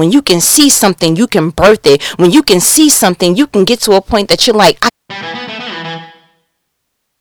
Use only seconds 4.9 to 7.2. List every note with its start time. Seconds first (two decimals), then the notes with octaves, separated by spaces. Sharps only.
5.10 G3
5.22 E3
5.35 B3
5.48 A3
5.60 B3
5.72 E3
5.84 E3